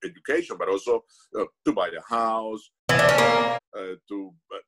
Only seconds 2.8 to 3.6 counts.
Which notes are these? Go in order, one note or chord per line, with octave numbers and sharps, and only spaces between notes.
E3
D4
C#4
A#3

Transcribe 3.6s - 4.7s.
uh, to uh,